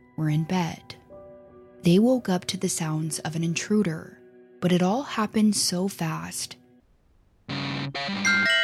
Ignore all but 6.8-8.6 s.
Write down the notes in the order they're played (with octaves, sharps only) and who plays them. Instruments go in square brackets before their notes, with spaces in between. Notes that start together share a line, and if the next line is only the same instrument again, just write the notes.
[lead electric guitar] G2 C#3
C#5 F5
G#2 G3
[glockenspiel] F6 G6 C7
[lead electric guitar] E5 [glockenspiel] A#6 F#7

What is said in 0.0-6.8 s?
were in bed. They woke up to the sounds of an intruder, but it all happened so fast